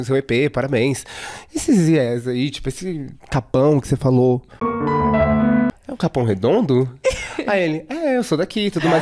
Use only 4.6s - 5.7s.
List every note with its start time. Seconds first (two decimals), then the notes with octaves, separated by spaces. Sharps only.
4.61 A#3 C#6
4.80 D3
4.87 B5
5.00 D2
5.14 E5
5.20 D2
5.40 B3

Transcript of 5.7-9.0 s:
é um capão redondo? aí ele, é, eu sou daqui e tudo mais.